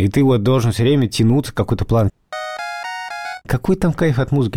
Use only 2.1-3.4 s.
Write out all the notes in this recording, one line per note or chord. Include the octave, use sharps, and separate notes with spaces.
D#5 F#5
F5 G#5
F#5 A#5
F5 G#5
F#5